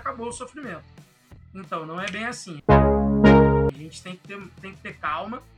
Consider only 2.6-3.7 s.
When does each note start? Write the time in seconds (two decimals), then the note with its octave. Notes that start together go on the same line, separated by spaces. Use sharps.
2.69 C#2 C#3 G#3
3.24 C#2 C#3 G#3 A#4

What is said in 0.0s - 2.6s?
acabou o sofrimento. Então, não é bem assim.